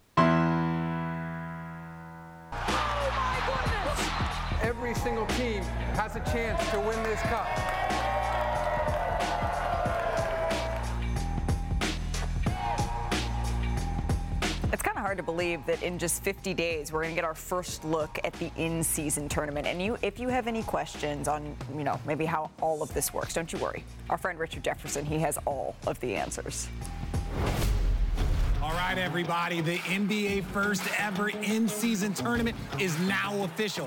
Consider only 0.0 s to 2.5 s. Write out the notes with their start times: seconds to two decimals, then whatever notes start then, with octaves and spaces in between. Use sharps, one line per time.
0.17 E2 E3 E4 E5 C6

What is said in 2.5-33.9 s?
Oh my goodness! Every single team has a chance to win this cup. It's kind of hard to believe that in just 50 days we're going to get our first look at the in-season tournament. And you, if you have any questions on, you know, maybe how all of this works, don't you worry. Our friend Richard Jefferson, he has all of the answers. All right, everybody, the NBA first ever in-season tournament is now official.